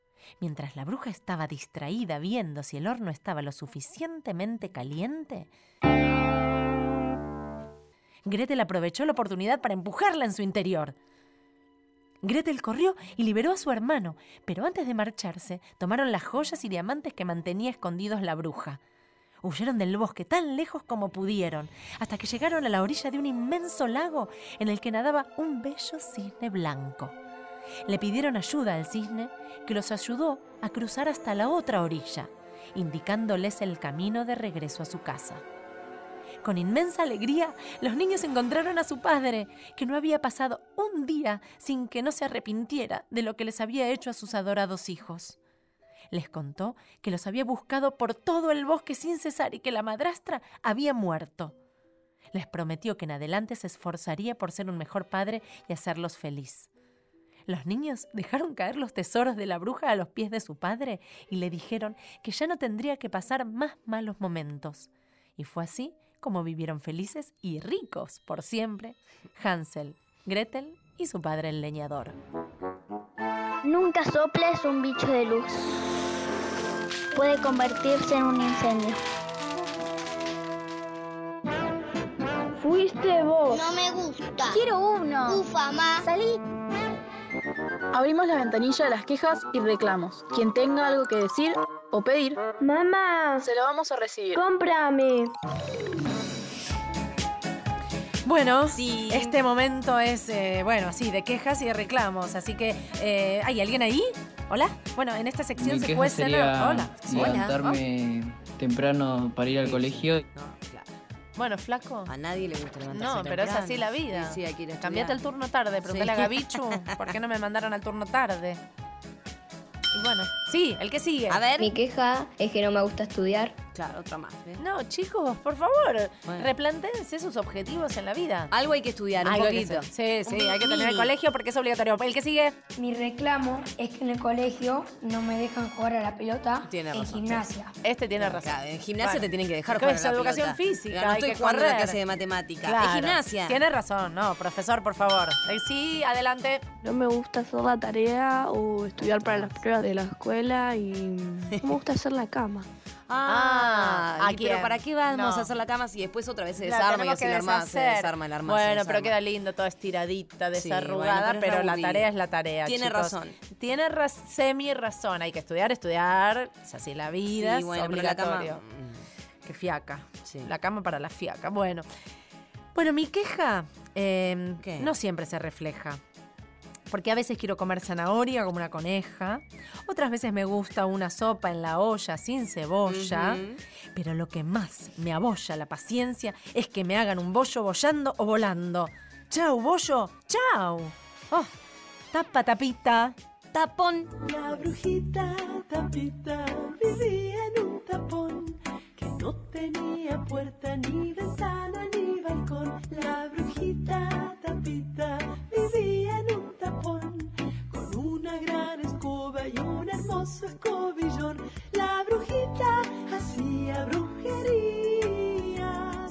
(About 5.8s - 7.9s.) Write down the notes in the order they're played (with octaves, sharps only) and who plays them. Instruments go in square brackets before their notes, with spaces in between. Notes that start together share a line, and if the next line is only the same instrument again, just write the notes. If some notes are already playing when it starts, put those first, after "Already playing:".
[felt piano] D2 D3 [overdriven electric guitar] C4